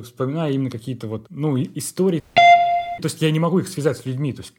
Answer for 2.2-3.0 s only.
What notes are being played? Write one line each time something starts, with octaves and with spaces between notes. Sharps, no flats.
F5